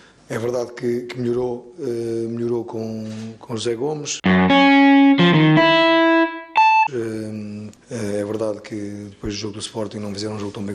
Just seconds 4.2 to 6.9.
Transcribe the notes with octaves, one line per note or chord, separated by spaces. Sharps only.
F#2
C#4
F3
D#3
E4
A5